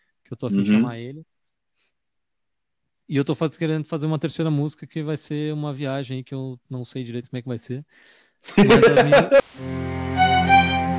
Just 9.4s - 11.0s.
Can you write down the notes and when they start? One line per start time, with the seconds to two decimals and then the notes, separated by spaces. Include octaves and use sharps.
9.57 F2 C3 F3
10.18 F#5
10.48 G5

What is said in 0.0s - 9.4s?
que eu tô afim uhum. de chamar ele. E eu tô faz, querendo fazer uma terceira música que vai ser uma viagem que eu não sei direito como é que vai ser.